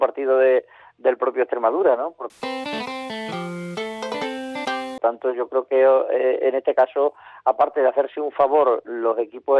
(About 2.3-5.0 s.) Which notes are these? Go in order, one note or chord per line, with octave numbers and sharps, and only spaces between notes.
C4 B4
D4
A3
B3
C4 C5
A3
E3
F3 G4
A3 A4
C5
D4 B4
C4 A4
D4
C4 G4